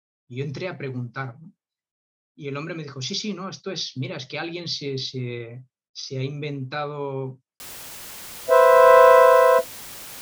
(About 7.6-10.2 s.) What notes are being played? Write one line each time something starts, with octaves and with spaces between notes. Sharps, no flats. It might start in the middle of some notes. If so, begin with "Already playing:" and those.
B4 C5 E5